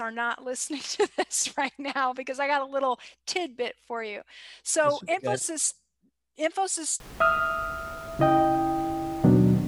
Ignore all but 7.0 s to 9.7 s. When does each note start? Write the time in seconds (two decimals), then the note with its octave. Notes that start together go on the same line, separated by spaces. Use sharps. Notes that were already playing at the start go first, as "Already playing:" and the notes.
7.20 E5 D#6 F6
8.19 C#3 E4 D#5 G5
9.23 D#2 B2 D#3 F#3 B3 D4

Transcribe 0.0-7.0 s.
are not listening to this right now because I got a little tidbit for you. So, Infosys. Infosys